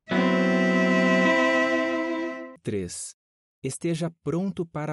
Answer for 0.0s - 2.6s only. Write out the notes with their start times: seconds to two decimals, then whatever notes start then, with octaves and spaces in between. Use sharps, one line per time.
0.11 F#3 B3 C4 E4 E5
1.25 E4